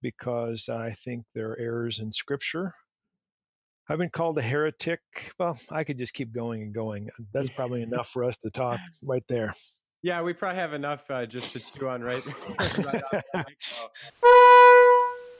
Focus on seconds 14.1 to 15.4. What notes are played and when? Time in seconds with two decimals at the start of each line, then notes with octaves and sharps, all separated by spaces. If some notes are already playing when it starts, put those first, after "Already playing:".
14.25 B4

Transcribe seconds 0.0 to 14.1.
because I think there are errors in Scripture I've been called a heretic. Well, I could just keep going and going. That's probably enough for us to talk right there. Yeah, we probably have enough uh, just to chew on right. right